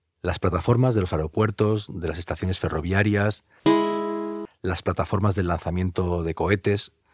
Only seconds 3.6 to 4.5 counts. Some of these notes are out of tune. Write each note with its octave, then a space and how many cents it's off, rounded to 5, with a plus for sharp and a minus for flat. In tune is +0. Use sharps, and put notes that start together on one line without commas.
G#3 +0 E4 +0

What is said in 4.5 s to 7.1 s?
las plataformas del lanzamiento de cohetes,